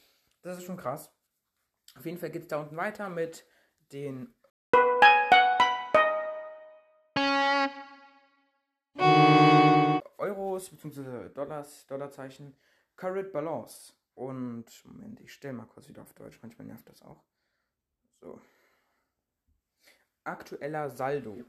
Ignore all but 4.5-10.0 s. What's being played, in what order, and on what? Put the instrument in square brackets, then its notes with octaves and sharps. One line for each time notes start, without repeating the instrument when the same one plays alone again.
[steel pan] B4
G#5
F#5
B5
D#5
[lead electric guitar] C#4
[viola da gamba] D3 D#3 [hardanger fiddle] F#4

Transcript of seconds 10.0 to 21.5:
Euros bzw. Dollars, Dollarzeichen Current Balance. Und Moment, ich stelle mal kurz wieder auf Deutsch. Manchmal nervt das auch. So. Aktueller Saldo.